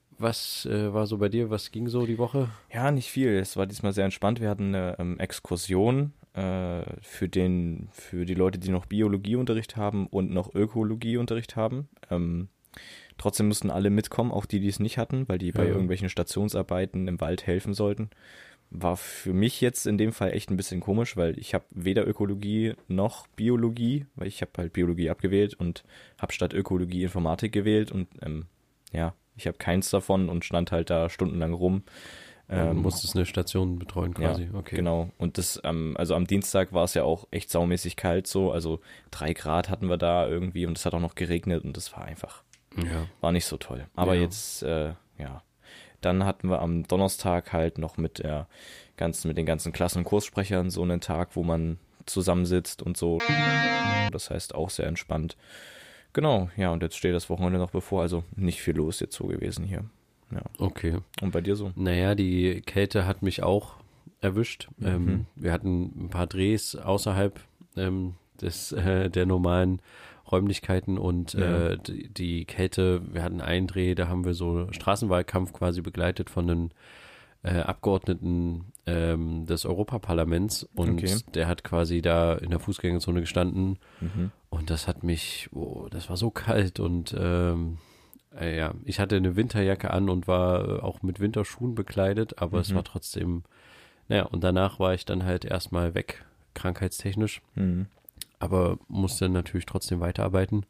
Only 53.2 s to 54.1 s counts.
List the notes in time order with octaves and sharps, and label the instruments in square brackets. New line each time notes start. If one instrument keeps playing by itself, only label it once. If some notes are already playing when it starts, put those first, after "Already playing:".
Already playing: [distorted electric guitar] A#3
[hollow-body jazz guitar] D3
C4
C4
G#2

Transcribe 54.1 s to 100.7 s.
Das heißt auch sehr entspannt. Genau, ja, und jetzt steht das Wochenende noch bevor, also nicht viel los jetzt so gewesen hier. Ja. Okay. Und bei dir so? Naja, die Kälte hat mich auch erwischt. Mhm. Ähm, wir hatten ein paar Drehs außerhalb ähm, des, äh, der normalen Räumlichkeiten und Ja. äh, die, die Kälte, wir hatten einen Dreh, da haben wir so Straßenwahlkampf quasi begleitet von den äh, Abgeordneten ähm, des Europaparlaments und Okay. der hat quasi da in der Fußgängerzone gestanden Mhm. und das hat mich, oh, das war so kalt und ähm, äh, ja, ich hatte eine Winterjacke an und war äh, auch mit Winterschuhen bekleidet, aber es Mhm. war trotzdem, naja, und danach war ich dann halt erstmal weg, krankheitstechnisch, Mhm. Aber musste natürlich trotzdem weiterarbeiten.